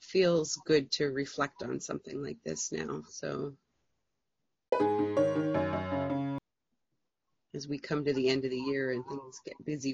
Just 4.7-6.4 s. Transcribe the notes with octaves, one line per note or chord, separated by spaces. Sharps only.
B4
G#2 G#4
G#2
D#3 C#5
D#3
F#2
F#2
C#3
C#3